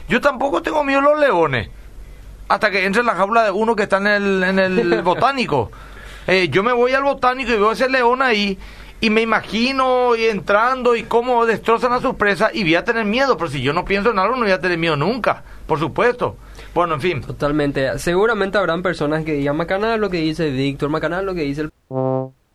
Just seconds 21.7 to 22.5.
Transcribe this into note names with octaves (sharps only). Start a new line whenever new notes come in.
C3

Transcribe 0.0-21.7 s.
Yo tampoco tengo miedo a los leones. Hasta que entre en la jaula de uno que está en el, en el botánico. Eh, yo me voy al botánico y veo ese león ahí y me imagino y entrando y cómo destrozan a su presa y voy a tener miedo. Pero si yo no pienso en algo no voy a tener miedo nunca, por supuesto. Bueno, en fin. Totalmente. Seguramente habrán personas que digan, Macana lo que dice Víctor, Macana lo que dice el